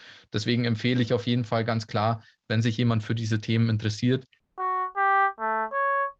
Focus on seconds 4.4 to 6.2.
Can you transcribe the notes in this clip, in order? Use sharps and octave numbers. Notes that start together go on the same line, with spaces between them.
F#4
G4
A3
C#5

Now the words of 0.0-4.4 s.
Deswegen empfehle ich auf jeden Fall ganz klar, wenn sich jemand für diese Themen interessiert,